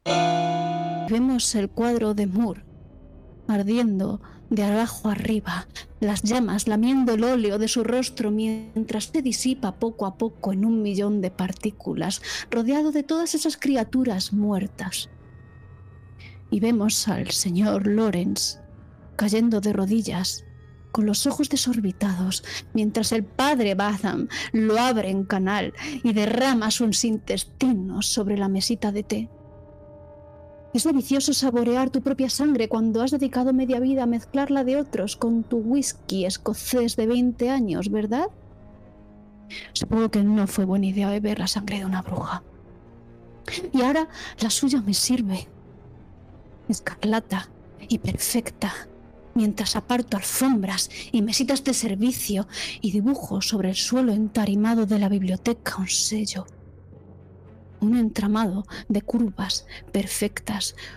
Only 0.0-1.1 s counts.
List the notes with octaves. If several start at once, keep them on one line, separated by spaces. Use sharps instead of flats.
E3 B3 D4 F4 B4